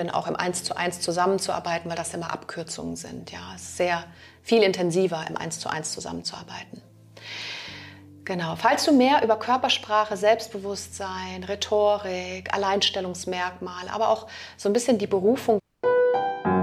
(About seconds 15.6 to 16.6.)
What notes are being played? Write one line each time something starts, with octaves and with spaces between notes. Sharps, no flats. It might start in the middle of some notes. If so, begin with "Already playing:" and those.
B4
G5
F#2